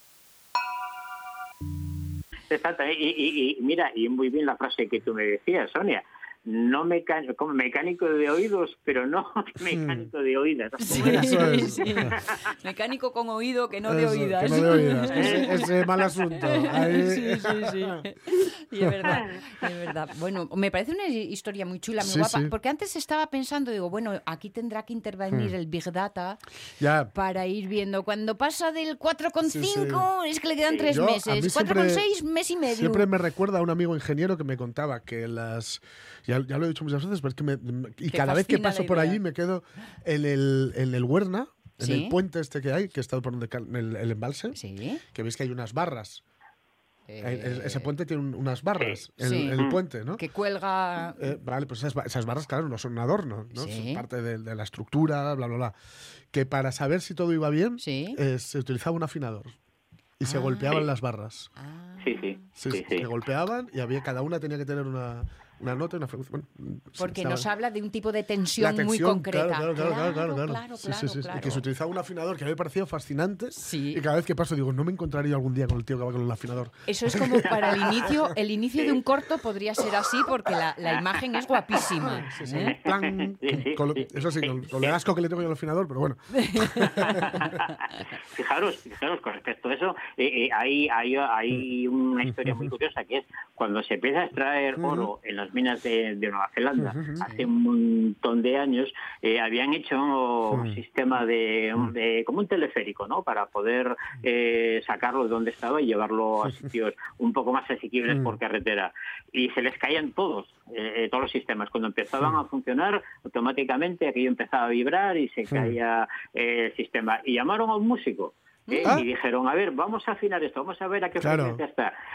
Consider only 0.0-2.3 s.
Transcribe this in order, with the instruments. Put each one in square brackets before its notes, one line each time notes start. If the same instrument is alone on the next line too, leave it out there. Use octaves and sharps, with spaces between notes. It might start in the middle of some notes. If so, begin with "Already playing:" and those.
[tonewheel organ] F#5 D6 F6 [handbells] B5
[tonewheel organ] F2 D3